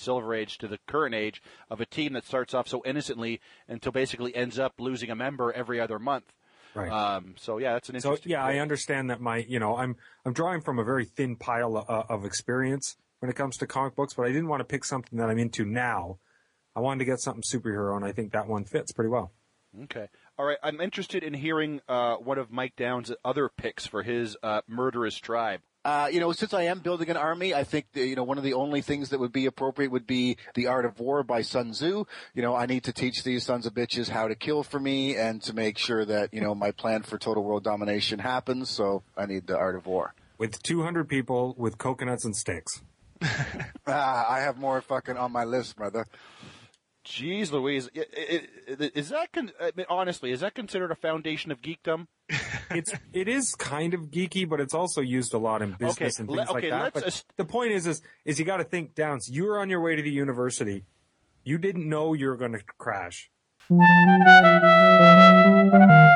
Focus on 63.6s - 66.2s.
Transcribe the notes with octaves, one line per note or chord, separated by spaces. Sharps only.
F3
A5
F3
F#3 G5
G5
F#3 F#5
F3 E5
F3 E5
F#3
F3
F#3
G3
G3 F5
F#5
D#3 F5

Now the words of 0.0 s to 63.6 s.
Silver Age to the current age of a team that starts off so innocently until basically ends up losing a member every other month. Right. Um, so yeah, that's an interesting. So yeah, I understand that my, you know, I'm I'm drawing from a very thin pile of, of experience when it comes to comic books, but I didn't want to pick something that I'm into now. I wanted to get something superhero, and I think that one fits pretty well. Okay. All right. I'm interested in hearing uh, one of Mike Down's other picks for his uh, murderous tribe. Uh, you know, since I am building an army, I think that, you know one of the only things that would be appropriate would be the Art of War by Sun Tzu. You know, I need to teach these sons of bitches how to kill for me and to make sure that you know my plan for total world domination happens. So I need the Art of War. With 200 people with coconuts and sticks. Ah, I have more fucking on my list, brother. Jeez, Louise, is that con- I mean, honestly is that considered a foundation of geekdom? it's it is kind of geeky, but it's also used a lot in business Okay, and le- things okay, like that. But as- the point is, is is you got to think down. So you were on your way to the university. You didn't know you were going to crash.